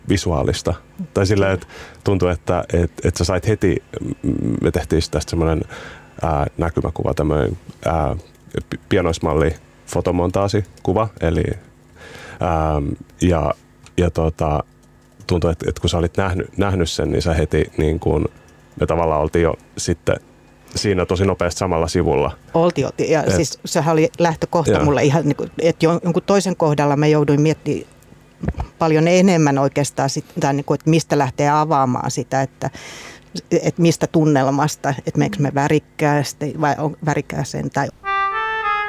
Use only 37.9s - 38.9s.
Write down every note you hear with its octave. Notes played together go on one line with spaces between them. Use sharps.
G4
A4
G#4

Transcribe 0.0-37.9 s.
visuaalista. Tai sillä, että tuntuu, että et, et sä sait heti, mm, me tehtiin tästä semmoinen näkymäkuva, tämmöinen ää, pienoismalli fotomontaasikuva, eli ää, ja, ja tota, tuntuu, että, että kun sä olit nähnyt, nähnyt sen, niin sä heti niin kuin, me tavallaan oltiin jo sitten siinä tosi nopeasti samalla sivulla. Oltiin, oltiin. Ja Et- siis sehän oli lähtökohta Joo. mulle ihan, niin kuin, että jo- jonkun toisen kohdalla mä jouduin miettimään paljon enemmän oikeastaan sitä, niin kuin, että mistä lähtee avaamaan sitä, että että mistä tunnelmasta, että meneekö me värikkäästi vai on värikkääseen, tai